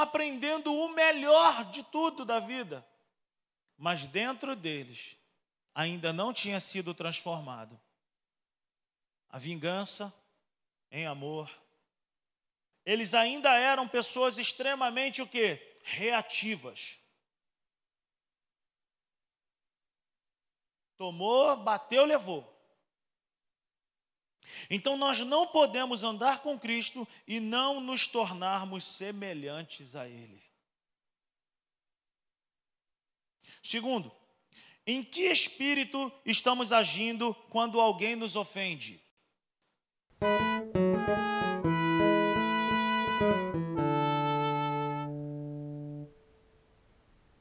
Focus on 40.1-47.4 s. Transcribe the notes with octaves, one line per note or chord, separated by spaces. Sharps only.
G#3 B4
A3
F#3
A3 G#4
G#3
A3
F#3
E3 B4
G#3
A3
A3
A3
G#3
F#3
E3
D3 A4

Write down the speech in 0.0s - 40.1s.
aprendendo o melhor de tudo da vida. Mas dentro deles ainda não tinha sido transformado. A vingança em amor. Eles ainda eram pessoas extremamente o? Reativas. Tomou, bateu, levou. Então nós não podemos andar com Cristo e não nos tornarmos semelhantes a Ele. Segundo, em que espírito estamos agindo quando alguém nos ofende?